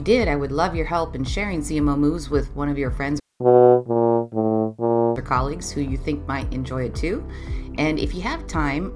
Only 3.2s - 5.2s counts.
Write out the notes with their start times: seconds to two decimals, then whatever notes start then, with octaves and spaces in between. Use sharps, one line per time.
3.42 B2
3.88 A#2
4.33 A2
4.79 A#2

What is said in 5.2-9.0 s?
or colleagues who you think might enjoy it too. And if you have time,